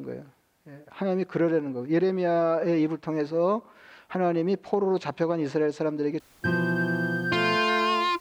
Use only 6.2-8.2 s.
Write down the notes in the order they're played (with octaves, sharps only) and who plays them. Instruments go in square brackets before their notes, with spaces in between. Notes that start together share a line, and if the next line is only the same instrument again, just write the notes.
[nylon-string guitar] B2 F3 [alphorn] E3 [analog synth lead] G6
[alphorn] A3 [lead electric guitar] F4